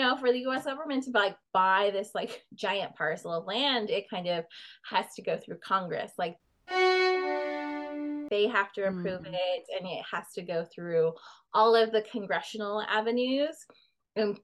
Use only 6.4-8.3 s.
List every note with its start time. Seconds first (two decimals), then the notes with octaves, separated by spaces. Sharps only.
6.72 F#4
7.17 D4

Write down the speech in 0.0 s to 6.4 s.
know for the us government to like buy this like giant parcel of land it kind of has to go through congress. Like